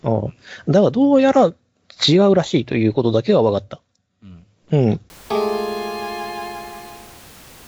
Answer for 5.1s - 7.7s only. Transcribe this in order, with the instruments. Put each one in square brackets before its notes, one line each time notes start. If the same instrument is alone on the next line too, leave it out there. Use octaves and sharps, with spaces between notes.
[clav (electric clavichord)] G#3 A3 [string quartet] F4 G#5 [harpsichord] G4 G#4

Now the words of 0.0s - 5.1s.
うん。だが、どうやら違うらしいということだけは分かった。うん。うん。